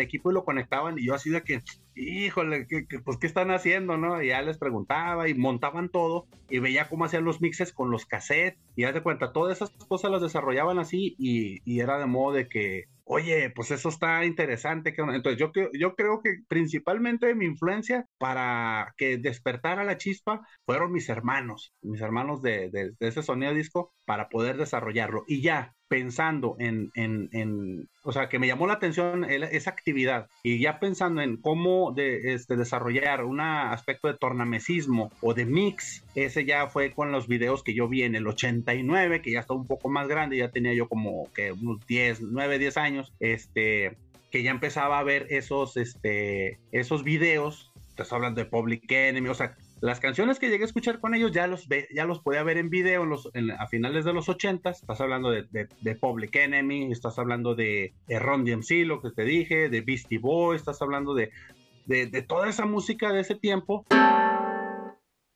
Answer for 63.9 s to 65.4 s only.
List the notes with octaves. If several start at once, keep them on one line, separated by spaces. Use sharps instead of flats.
G3 A3 A#3 C4 A4 C#5